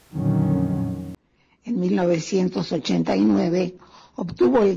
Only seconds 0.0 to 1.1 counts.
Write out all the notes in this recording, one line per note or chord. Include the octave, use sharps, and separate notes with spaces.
F2 A#2 D3 D#3 F#3 C#4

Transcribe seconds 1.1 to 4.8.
En 1989 obtuvo el